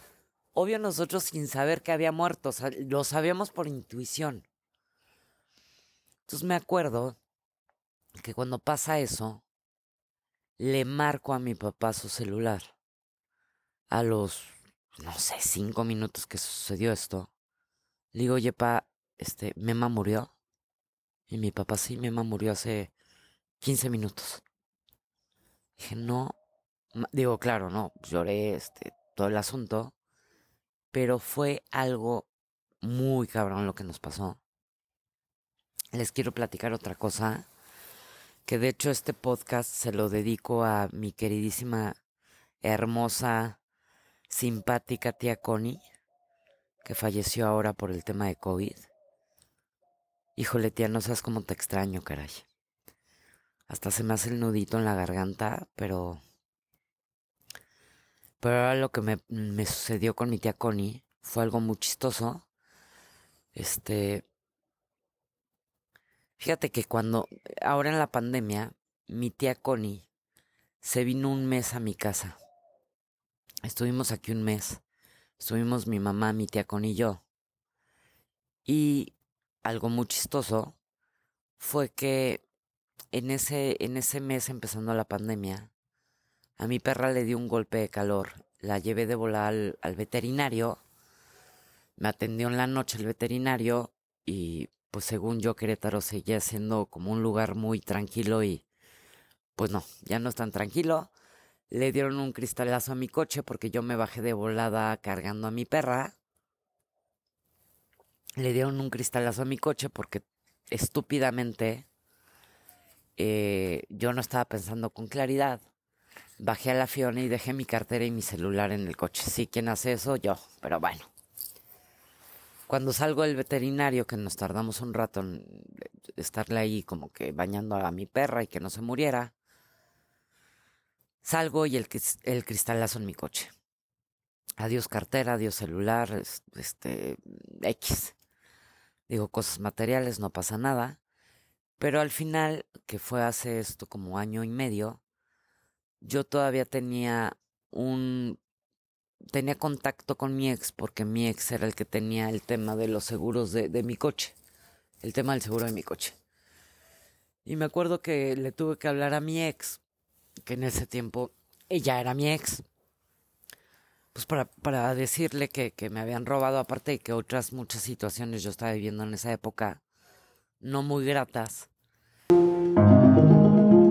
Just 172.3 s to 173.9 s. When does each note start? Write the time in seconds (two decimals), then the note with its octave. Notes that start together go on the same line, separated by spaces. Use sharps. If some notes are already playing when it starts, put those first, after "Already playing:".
Already playing: F3
172.77 G#2
172.91 C3
173.03 C3
173.17 D#3
173.30 G#3
173.45 G#3
173.57 G#3
173.71 F3